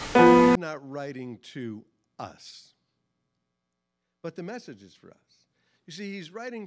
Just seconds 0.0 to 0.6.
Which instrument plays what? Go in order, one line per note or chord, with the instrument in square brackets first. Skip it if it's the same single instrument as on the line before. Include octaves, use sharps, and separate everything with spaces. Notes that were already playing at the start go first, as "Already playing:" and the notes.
[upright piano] F3 B3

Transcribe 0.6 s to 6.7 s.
not writing to us. But the message is for us. You see, he's writing